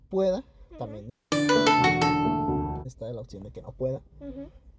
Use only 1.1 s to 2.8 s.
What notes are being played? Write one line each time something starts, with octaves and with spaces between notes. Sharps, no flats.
D3 D5
B4
A3
A4
E1
F#4
D3 A4
A3
D2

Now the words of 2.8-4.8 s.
está la opción de que no pueda.